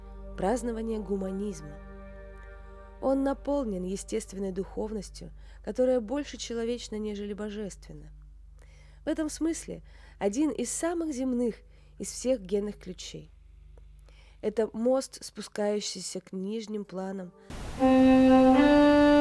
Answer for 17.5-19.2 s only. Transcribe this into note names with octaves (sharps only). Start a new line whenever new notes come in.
C4
D4